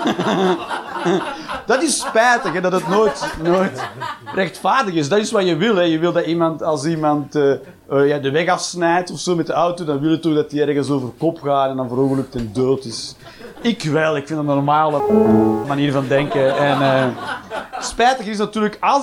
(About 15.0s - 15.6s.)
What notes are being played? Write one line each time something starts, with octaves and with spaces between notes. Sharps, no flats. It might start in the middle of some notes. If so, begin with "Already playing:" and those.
Already playing: G#4
A3
A2